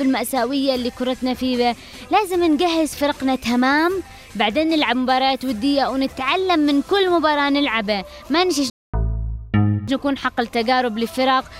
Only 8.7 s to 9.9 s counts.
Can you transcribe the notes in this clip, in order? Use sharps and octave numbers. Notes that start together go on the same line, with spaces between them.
A1
G#2